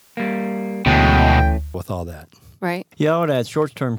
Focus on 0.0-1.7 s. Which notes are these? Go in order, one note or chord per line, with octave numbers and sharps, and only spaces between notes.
G3 A#3
D2 B2 E3 G#3 A3 C#4 G5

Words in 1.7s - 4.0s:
with all that. Right. Yeah, I would add short-term